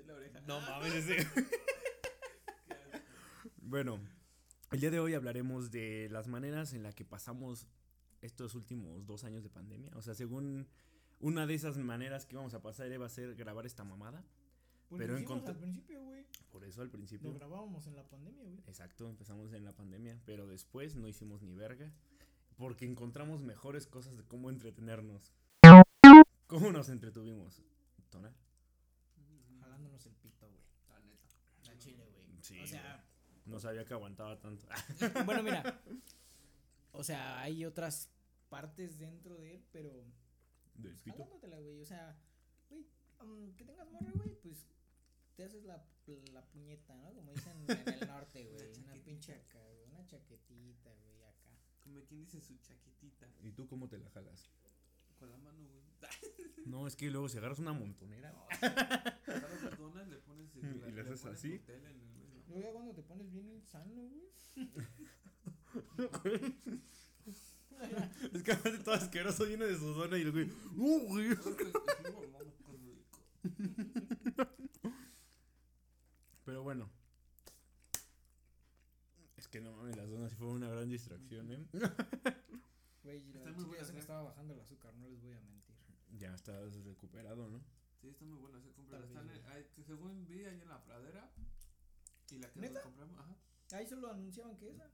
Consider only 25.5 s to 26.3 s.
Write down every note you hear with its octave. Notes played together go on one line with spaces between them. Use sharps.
E3
F#3
C#4
D#4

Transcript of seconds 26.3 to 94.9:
¿Cómo nos entretuvimos? ¿Tona? Jalándonos el pito, güey. La neta. La chile, güey. Sí, O sea, No sabía que aguantaba tanto. bueno, mira. O sea, hay otras partes dentro de él, pero Del pito. jalándotela, güey. O sea, güey, um, que tengas morra, güey, pues te haces la, la puñeta, ¿no? Como dicen en el norte, güey. Una, pinche acá, güey. Una chaquetita, güey, acá. Como quien dice su chaquetita. ¿Y tú cómo te la jalas? Con la mano, güey. No, es que luego si agarras una montonera. Agarras las donas, le pones. Y le haces pones así. En el medio. Luego ya cuando te pones bien insano, güey. Es que aparte todo asqueroso lleno de sudor y el güey. ¡Uh, güey! Pero bueno. Es que no mames, las donas sí fueron una gran distracción, ¿eh? Güey, la Están muy ya buenas, se me ¿eh? estaba bajando el azúcar, no les voy a mentir. Ya estás recuperado, ¿no? Sí, está muy buena. Se compra. Están en- ay, que según vi ahí en la pradera. Y la que nos ¿Neta? compramos. Ajá. Ahí solo anunciaban que esa.